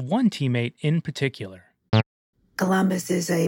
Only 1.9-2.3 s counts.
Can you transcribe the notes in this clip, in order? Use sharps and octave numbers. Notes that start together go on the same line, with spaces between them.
A2